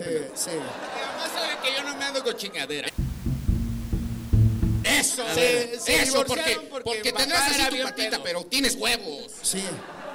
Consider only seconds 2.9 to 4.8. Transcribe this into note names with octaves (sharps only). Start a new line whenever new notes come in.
C3
C3
B2
A#2
A#2
A2
A2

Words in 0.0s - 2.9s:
Sí, pena. sí. Mi mamá sabe que yo no me ando con chingaderas.